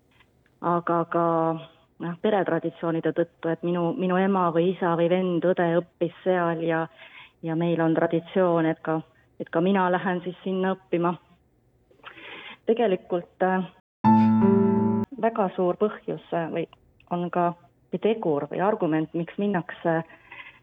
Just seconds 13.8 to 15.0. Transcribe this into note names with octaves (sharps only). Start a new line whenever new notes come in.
A2 A5
G3
A2